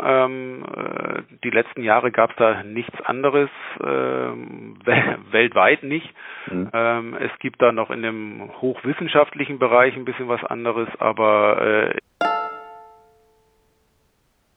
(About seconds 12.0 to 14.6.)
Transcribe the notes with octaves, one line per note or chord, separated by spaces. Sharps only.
A4 F5